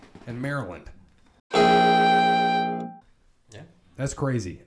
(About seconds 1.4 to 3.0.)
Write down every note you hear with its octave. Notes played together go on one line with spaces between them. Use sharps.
A#1 E4 G#4 G5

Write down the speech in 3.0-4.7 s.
Yeah. That's crazy.